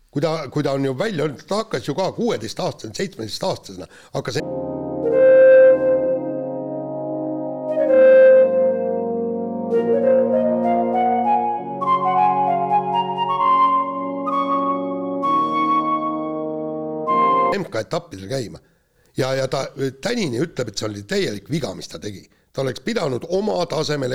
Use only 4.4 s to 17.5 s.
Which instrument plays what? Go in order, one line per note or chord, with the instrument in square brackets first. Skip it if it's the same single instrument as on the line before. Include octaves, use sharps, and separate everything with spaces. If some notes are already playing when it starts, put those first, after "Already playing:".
Already playing: [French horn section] D#2 C#3 F3 C4 D#4
[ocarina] A#4
C5
[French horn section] C#3 F#3 C4 D#4
[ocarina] D#5
C#5
[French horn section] G#2 F#3 A#3 C#4 [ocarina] C5
[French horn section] A#2 F3 A#3 [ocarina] A#4
[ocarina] C#5
C5
D#5
F5
F#5
G#5
[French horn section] C#3 F#3 C#4
[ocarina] C#6
C6
F#5
G#5
F5
G#5
A#5
A#5
C#6
[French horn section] A#2 F#3 C#4 [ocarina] C6
[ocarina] D#6
C#6
[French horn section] F2 D#3 A#3 D#4 [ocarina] C#6
[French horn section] C3 F3 A#3 C#4 [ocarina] C6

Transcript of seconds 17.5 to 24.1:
MK-etappidel käima. ja, ja ta, Tänini ütleb, et see oli täielik viga, mis ta tegi ta oleks pidanud oma tasemel